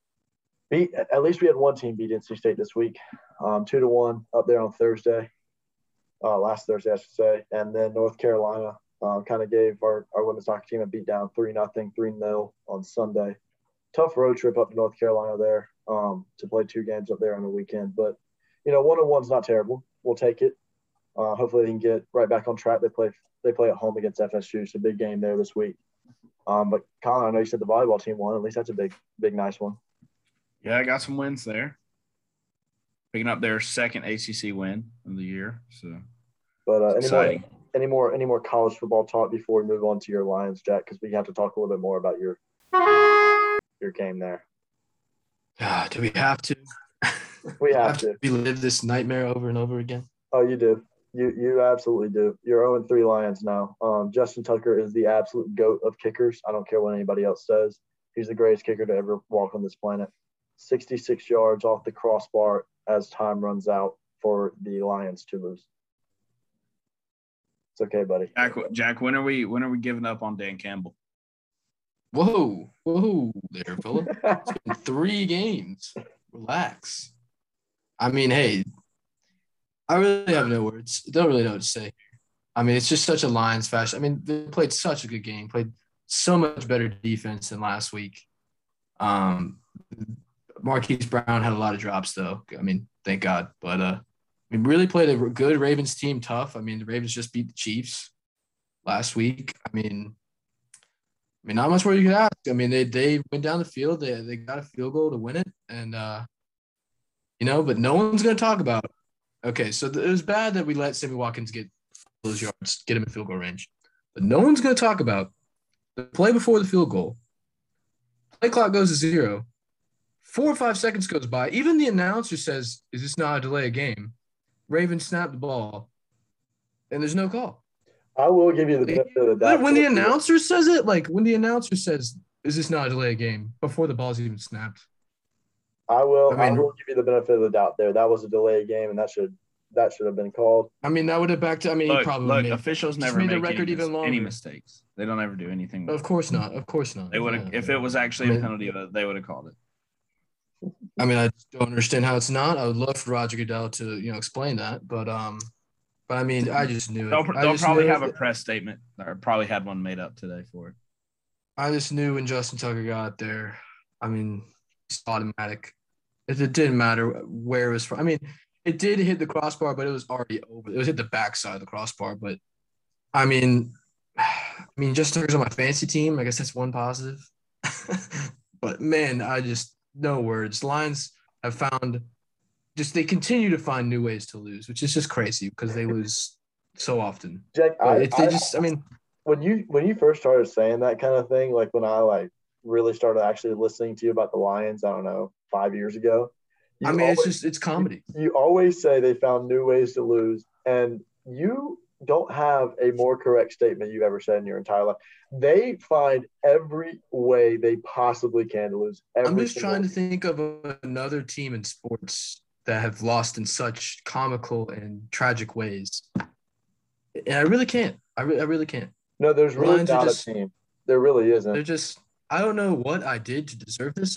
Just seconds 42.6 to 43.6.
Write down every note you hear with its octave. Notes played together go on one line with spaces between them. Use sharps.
F#4
F4
G#4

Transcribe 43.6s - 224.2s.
your game there. Ah, do we have to? We have, have to. relive this nightmare over and over again. Oh, you do. You you absolutely do. You're 0 3 Lions now. Um, Justin Tucker is the absolute goat of kickers. I don't care what anybody else says. He's the greatest kicker to ever walk on this planet. 66 yards off the crossbar as time runs out for the Lions to lose. It's okay, buddy. Jack, Jack, when are we when are we giving up on Dan Campbell? Whoa, whoa there, Philip. it's been three games. Relax. I mean, hey, I really have no words. Don't really know what to say. I mean, it's just such a Lions fashion. I mean, they played such a good game, played so much better defense than last week. Um, Marquise Brown had a lot of drops, though. I mean, thank God. But uh, we really played a good Ravens team tough. I mean, the Ravens just beat the Chiefs last week. I mean, I mean, not much more you could ask. I mean, they they went down the field, they they got a field goal to win it, and uh, you know, but no one's gonna talk about. Okay, so th- it was bad that we let Sammy Watkins get those yards, get him in field goal range, but no one's gonna talk about the play before the field goal. Play clock goes to zero. Four or five seconds goes by. Even the announcer says, "Is this not a delay of game?" Ravens snap the ball, and there's no call. I will give you the benefit of the doubt. When the announcer says it, like when the announcer says, "Is this not a delay of game?" before the ball's even snapped. I will. I, mean, I will give you the benefit of the doubt there. That was a delay game, and that should that should have been called. I mean, that would have backed. I mean, look, probably look, made, officials never made the record any, even longer. any mistakes. They don't ever do anything. Of course not. Of course not. They would have. Yeah. If it was actually I mean, a penalty, they would have called it. I mean, I don't understand how it's not. I would love for Roger Goodell to, you know, explain that, but um, but I mean, I just knew. They'll, they'll probably have a press statement or probably had one made up today for it. I just knew when Justin Tucker got there. I mean, it's automatic. It, it didn't matter where it was from. I mean, it did hit the crossbar, but it was already over. It was hit the backside of the crossbar. But I mean, I mean, Justin Tucker's on my fantasy team. I guess that's one positive. but man, I just no words. Lions have found just they continue to find new ways to lose, which is just crazy because they lose so often. Jack, I, they just, I mean, when you when you first started saying that kind of thing, like when I like really started actually listening to you about the Lions, I don't know, five years ago. You I mean, it's just it's comedy. you always say they found new ways to lose, and you don't have a more correct statement you've ever said in your entire life. They find every way they possibly can to lose. Every I'm just trying to think of another team in sports that have lost in such comical and tragic ways, and I really can't. I, re- I really can't. No, there's really not just- a team. There really isn't. They're just. I don't know what I did to deserve this.